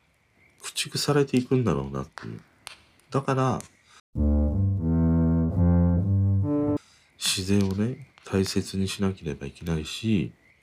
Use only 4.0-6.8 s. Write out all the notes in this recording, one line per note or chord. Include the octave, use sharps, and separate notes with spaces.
D2
G2
E2
F2
G2
D3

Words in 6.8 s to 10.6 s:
自然をね、大切にしなければいけないし、